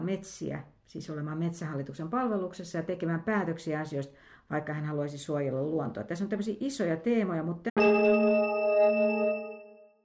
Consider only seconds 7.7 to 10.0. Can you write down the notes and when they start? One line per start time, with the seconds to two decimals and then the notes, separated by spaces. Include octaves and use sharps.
7.77 A3 G#4 D#5 E7